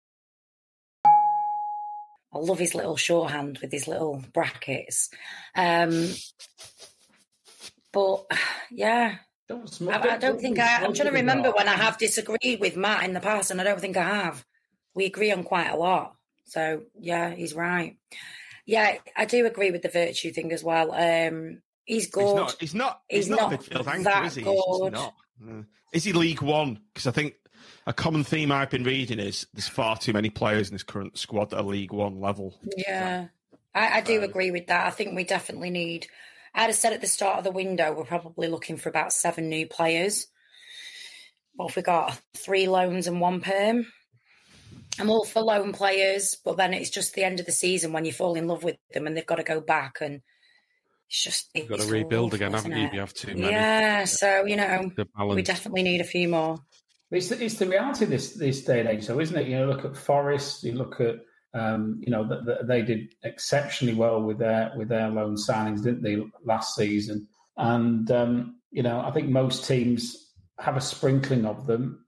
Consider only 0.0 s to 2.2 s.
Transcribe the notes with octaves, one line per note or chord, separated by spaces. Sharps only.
G#5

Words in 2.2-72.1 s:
I love his little shorthand with his little brackets. Um, but yeah, don't smoke. I, I don't think I. I'm trying to remember when I have disagreed with Matt in the past, and I don't think I have. We agree on quite a lot. So yeah, he's right. Yeah, I do agree with the virtue thing as well. Um, he's good. He's not. He's not. He's, he's not, not midfield anchor, that is he? Good. not. Uh, is he League One? Because I think a common theme I've been reading is there's far too many players in this current squad at a League One level. Yeah, I, I do um, agree with that. I think we definitely need I'd have said at the start of the window, we're probably looking for about seven new players. Well, if we got three loans and one perm, I'm all for loan players, but then it's just the end of the season when you fall in love with them and they've got to go back and it's just you've got to rebuild again, haven't you? You have too many. Yeah, so you know we definitely need a few more. It's the, it's the reality this this day and age, so isn't it? You know, look at Forest, you look at um, you know, that the, they did exceptionally well with their with their loan signings, didn't they, last season? And um, you know, I think most teams have a sprinkling of them.